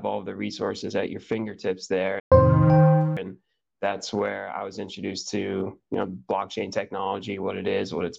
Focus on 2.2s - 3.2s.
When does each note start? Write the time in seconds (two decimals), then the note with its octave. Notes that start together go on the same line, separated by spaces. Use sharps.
2.32 F2 A2 C3 D#3 C5
2.70 G5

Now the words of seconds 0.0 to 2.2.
all the resources at your fingertips there.